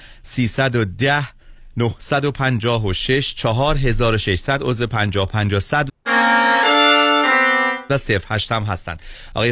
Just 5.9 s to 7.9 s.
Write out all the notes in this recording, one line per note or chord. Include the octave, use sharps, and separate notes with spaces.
A#3 C4 C#4
D4 A4 F5
B3 C4 G4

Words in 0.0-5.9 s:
310 956 4600 عضو 50 500